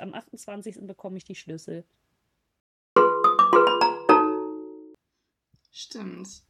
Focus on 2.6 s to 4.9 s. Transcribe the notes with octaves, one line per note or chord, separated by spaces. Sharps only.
F4 G#4 B4 C6
D#6
D6
F4 G#4 B4 C6
B5
A#5
D#4 F#4 A4 C#5 A#5